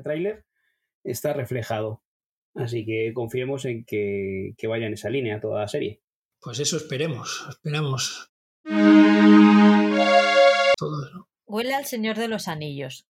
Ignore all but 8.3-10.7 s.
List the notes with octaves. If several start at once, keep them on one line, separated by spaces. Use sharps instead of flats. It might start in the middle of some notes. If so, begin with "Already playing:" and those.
G#3 D#4
C#5 F5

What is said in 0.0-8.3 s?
tráiler está reflejado. Así que confiemos en que, que vaya en esa línea toda la serie. Pues eso esperemos, esperamos